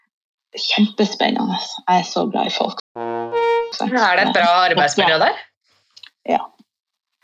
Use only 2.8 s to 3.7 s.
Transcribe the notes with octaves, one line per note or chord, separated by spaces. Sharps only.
A#2
A#4